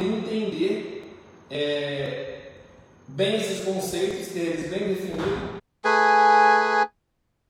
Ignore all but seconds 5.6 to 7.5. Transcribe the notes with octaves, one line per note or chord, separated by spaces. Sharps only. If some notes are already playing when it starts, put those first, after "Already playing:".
A3 G#4 B4 G#5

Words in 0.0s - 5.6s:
entender é, bem esses conceitos, ter eles bem definidos,